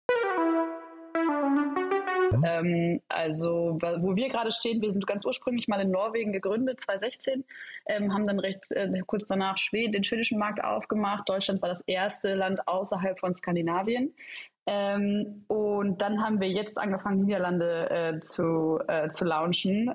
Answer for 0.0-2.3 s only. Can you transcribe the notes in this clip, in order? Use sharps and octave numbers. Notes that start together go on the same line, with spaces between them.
B4
A#4
G4
F#4
E4
E4
D4
C#4
D4
F#4
G4
F#4